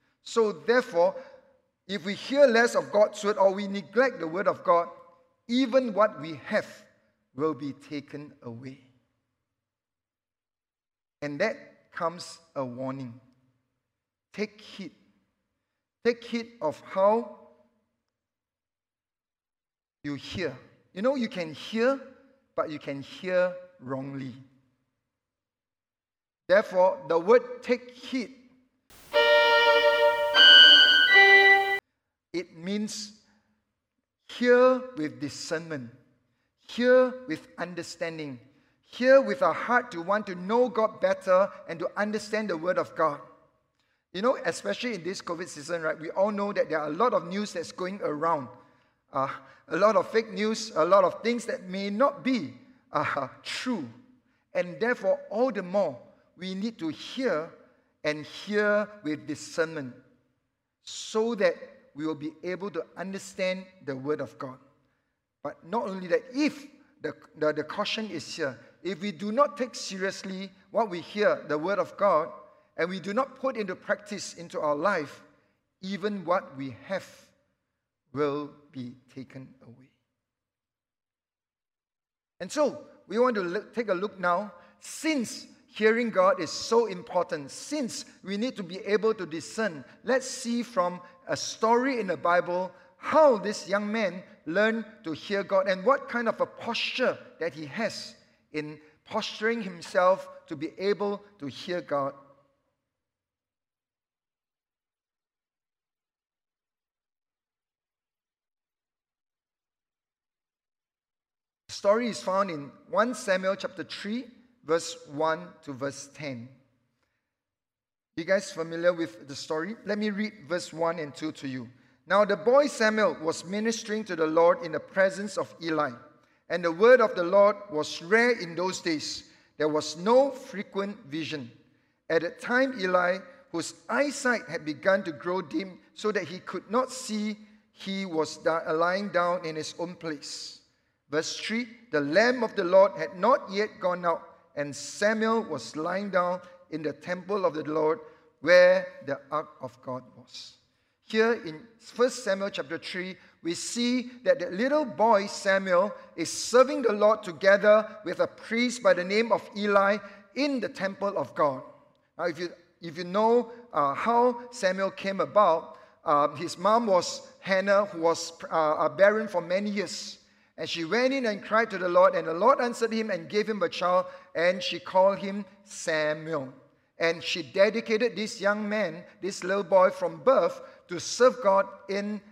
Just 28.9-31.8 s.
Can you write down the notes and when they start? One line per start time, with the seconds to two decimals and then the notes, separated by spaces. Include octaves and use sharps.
29.13 A#4 D5
30.34 F#6 G6
31.08 G4 B6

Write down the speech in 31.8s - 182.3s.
it means hear with discernment, hear with understanding, hear with a heart to want to know God better and to understand the word of God. You know, especially in this COVID season, right, we all know that there are a lot of news that's going around. Uh, a lot of fake news, a lot of things that may not be uh, true. And therefore, all the more, we need to hear and hear with discernment so that we will be able to understand the Word of God. But not only that, if the, the, the caution is here, if we do not take seriously what we hear, the Word of God, and we do not put into practice into our life, even what we have will be taken away. And so, we want to look, take a look now. Since hearing God is so important, since we need to be able to discern, let's see from a story in the Bible how this young man learned to hear God and what kind of a posture that he has in posturing himself to be able to hear God The story is found in 1 Samuel chapter 3, verse 1 to verse 10. You guys familiar with the story? Let me read verse 1 and 2 to you. Now the boy Samuel was ministering to the Lord in the presence of Eli, and the word of the Lord was rare in those days. There was no frequent vision. At that time, Eli, whose eyesight had begun to grow dim so that he could not see, he was lying down in his own place. Verse 3 The Lamb of the Lord had not yet gone out, and Samuel was lying down in the temple of the Lord where the ark of God was. Here in 1 Samuel chapter 3, we see that the little boy Samuel is serving the Lord together with a priest by the name of Eli in the temple of God. Now, if you, if you know uh, how Samuel came about, uh, his mom was Hannah, who was uh, barren for many years. And she went in and cried to the Lord, and the Lord answered him and gave him a child, and she called him Samuel. And she dedicated this young man, this little boy from birth, to serve God in